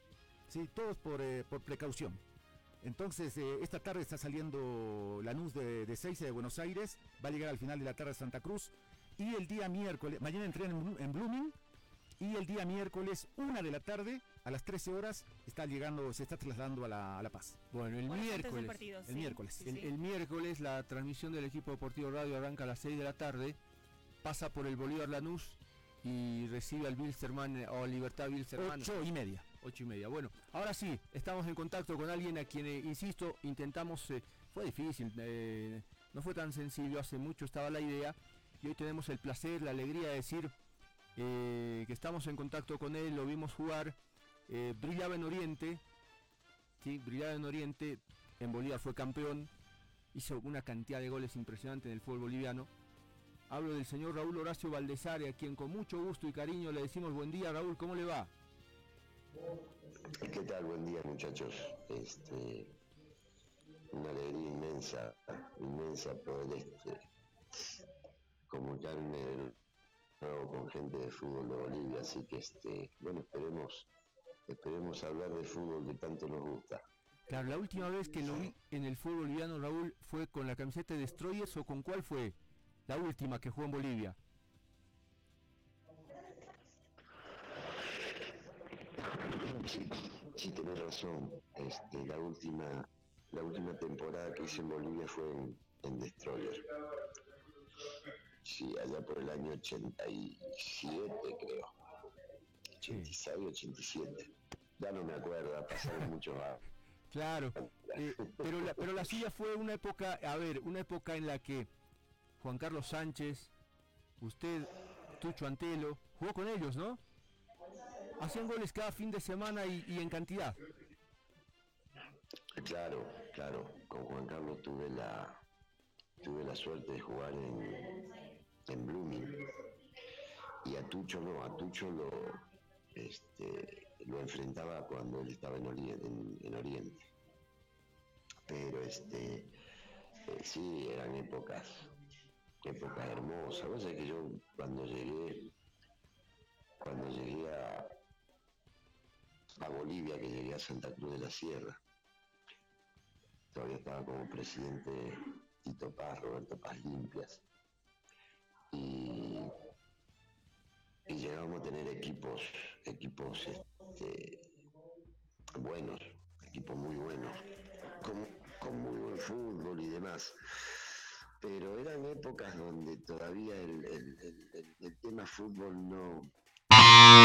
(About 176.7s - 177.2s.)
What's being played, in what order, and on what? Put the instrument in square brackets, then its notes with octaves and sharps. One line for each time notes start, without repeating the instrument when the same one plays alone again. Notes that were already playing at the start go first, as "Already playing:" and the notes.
[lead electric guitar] A2
A#2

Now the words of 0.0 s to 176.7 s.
Sí, todos por, eh, por precaución. Entonces, eh, esta tarde está saliendo Lanús de, de Seiza de Buenos Aires, va a llegar al final de la tarde a Santa Cruz. Y el día miércoles, mañana entrenan en, Blooming, y el día miércoles, una de la tarde, a las 13 horas, está llegando, se está trasladando a La, a la Paz. Bueno, el miércoles. el miércoles. el, miércoles la transmisión del equipo deportivo radio arranca a las 6 de la tarde, pasa por el Bolívar Lanús y recibe al Bilsterman o Libertad Bilsterman. Ocho y media. Ocho y media. Bueno, ahora sí, estamos en contacto con alguien a quien, eh, insisto, intentamos, eh, fue difícil, eh, no fue tan sencillo, hace mucho estaba la idea y hoy tenemos el placer, la alegría de decir que estamos en contacto con él, lo vimos jugar, brillaba en Oriente, sí, brillaba en Oriente, en Bolivia fue campeón, hizo una cantidad de goles impresionante en el fútbol boliviano Hablo del señor Raúl Horacio Valdesare, a quien con mucho gusto y cariño le decimos buen día. Raúl, ¿cómo le va? ¿Qué tal? Buen día, muchachos. Este, una alegría inmensa, inmensa poder este, comunicarme con gente de fútbol de Bolivia. Así que, este, bueno, esperemos, esperemos hablar de fútbol que tanto nos gusta. Claro, la última vez que lo vi en el fútbol boliviano, Raúl, fue con la camiseta de Destroyers o con cuál fue? la última que jugó en Bolivia. Sí, sí tenés razón. Este, la última, la última temporada que hice en Bolivia fue en, Destroyer. Sí, allá por el año 87 creo. 86, 87. Ya no me acuerdo, ha pasado mucho más. Claro, eh, pero, la, pero la suya fue una época, a ver, una época en la que Juan Carlos Sánchez, usted, Tucho Antelo, jugó con ellos, ¿no? Hacían goles cada fin de semana y, en cantidad. Claro, claro. Con Juan Carlos tuve la tuve la suerte de jugar en, en Blooming. Y a Tucho no, a Tucho lo este, lo enfrentaba cuando él estaba en Oriente. Pero este eh, sí, eran épocas época hermosa. Vos sabés que yo cuando llegué, cuando llegué a, Bolivia, que llegué a Santa Cruz de la Sierra, todavía estaba como presidente Tito Paz, Roberto Paz Limpias. Y, y llegamos a tener equipos, equipos este, buenos, equipos muy buenos, con, con muy buen fútbol y demás pero eran épocas donde todavía el, tema fútbol no,